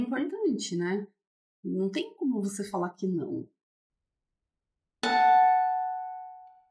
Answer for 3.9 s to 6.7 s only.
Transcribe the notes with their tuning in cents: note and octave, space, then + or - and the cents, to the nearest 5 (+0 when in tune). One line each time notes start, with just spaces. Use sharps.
F#5 +0 A5 +0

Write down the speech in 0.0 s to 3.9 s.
importante, né? Não tem como você falar que não.